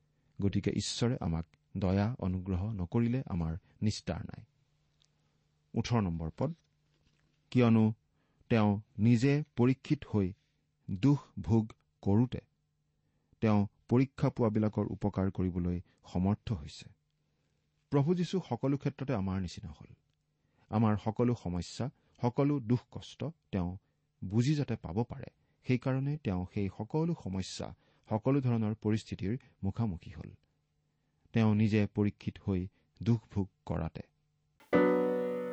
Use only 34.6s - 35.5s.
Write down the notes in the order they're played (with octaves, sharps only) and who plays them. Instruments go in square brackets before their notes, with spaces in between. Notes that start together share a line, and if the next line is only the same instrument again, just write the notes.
[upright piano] F#3 B3 D4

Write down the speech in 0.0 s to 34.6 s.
গতিকে ঈশ্বৰে আমাক দয়া অনুগ্ৰহ নকৰিলে আমাৰ নিস্তাৰ নাই। ওঠৰ নম্বৰ পদ। কিয়নো তেওঁ নিজে পৰীক্ষিত হৈ দুখ ভোগ কৰোতে তেওঁ পৰীক্ষা পোৱাবিলাকৰ উপকাৰ কৰিবলৈ সমৰ্থ হৈছে। প্ৰভু যীশু সকলো ক্ষেত্ৰতে আমাৰ নিচিনা হ'ল। আমাৰ সকলো সমস্যা সকলো দুখ কষ্ট তেওঁ বুজি যাতে পাব পাৰে। সেইকাৰণে তেওঁ সেই সকলো সমস্যা সকলো ধৰণৰ পৰিস্থিতিৰ মুখামুখি হ'ল। তেওঁ নিজে পৰীক্ষিত হৈ দুখ ভোগ কৰাতে